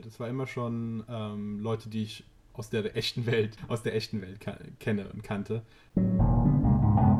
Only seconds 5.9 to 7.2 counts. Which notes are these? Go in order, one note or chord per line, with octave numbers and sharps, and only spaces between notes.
A2 F#3
F1 A#2 D#3
D3 G3 B3 D4
C2 A#2 C#3 G#3
C#2 G#2 B2
F#2 C3 G#3 B3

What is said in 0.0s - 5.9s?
Es war immer schon ähm, Leute, die ich aus der echten Welt, aus der echten Welt kenne und kannte.